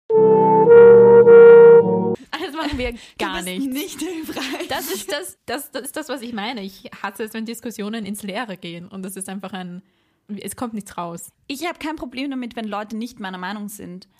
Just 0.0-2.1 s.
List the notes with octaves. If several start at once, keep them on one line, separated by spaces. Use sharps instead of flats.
C3 E3 G3 A4
B2 G3 A#4
A2 E3 G3 A#4
A2 F#3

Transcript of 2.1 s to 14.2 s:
Das machen wir gar du bist nicht. nicht hilfreich. Das ist das, das, das ist das, was ich meine. Ich hasse es, wenn Diskussionen ins Leere gehen und das ist einfach ein, es kommt nichts raus. Ich habe kein Problem damit, wenn Leute nicht meiner Meinung sind.